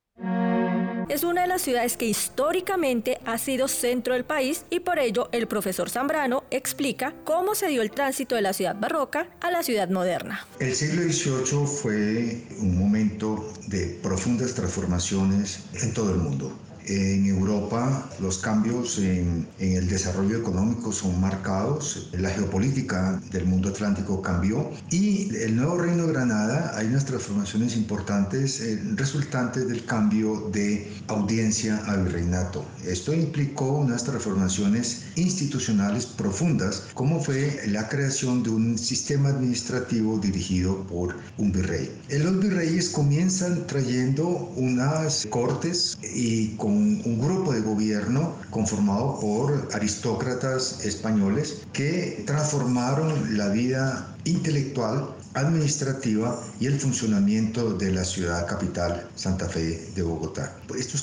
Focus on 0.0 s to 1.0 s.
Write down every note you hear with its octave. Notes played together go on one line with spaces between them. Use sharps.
F#3 A#3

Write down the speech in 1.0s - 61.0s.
es una de las ciudades que históricamente ha sido centro del país y por ello el profesor Zambrano explica cómo se dio el tránsito de la ciudad barroca a la ciudad moderna. El siglo XVIII fue un momento de profundas transformaciones en todo el mundo. En Europa los cambios en, en, el desarrollo económico son marcados, la geopolítica del mundo atlántico cambió y el nuevo Reino de Granada hay unas transformaciones importantes eh, resultantes del cambio de audiencia al virreinato. Esto implicó unas transformaciones institucionales profundas como fue la creación de un sistema administrativo dirigido por un virrey. Los virreyes comienzan trayendo unas cortes y con un, grupo de gobierno conformado por aristócratas españoles que transformaron la vida intelectual administrativa y el funcionamiento de la ciudad capital Santa Fe de Bogotá. Estos